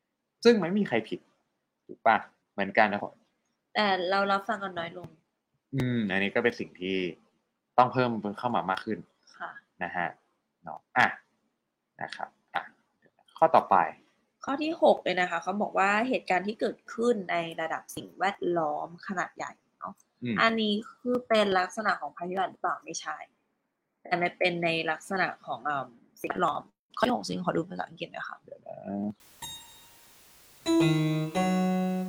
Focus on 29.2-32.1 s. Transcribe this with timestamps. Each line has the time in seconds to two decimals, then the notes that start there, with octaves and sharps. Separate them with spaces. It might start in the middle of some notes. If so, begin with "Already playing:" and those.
29.42 A#5
30.66 E4
30.80 D#3
31.35 F#3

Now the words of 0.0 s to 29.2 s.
ซึ่งมันไม่มีใครผิดถูกปะเหมือนกันนะครับแต่เรารับฟังกันน้อยลงอืม อันนี้ก็เป็นสิ่งที่ต้องเพิ่มเข้ามามากขึ้นค่ะนะฮะเนาะอะนะครับอะข้อต่อไปข้อที่หกเลยนะคะเขาบอกว่าเหตุการณ์ที่เกิดขึ้นในระดับสิ่งแวดล้อมขนาดใหญ่เนาะออืมอันนี้คือเป็นลักษณะของภัยพิบัติหรือเปล่าไม่ใช่แต่ในเป็นในลักษณะของอ่าสิ่งแวดล้อมข้อที่หกซิงขอดูภาษาอังกฤษหนะคะเดี๋ยวนะ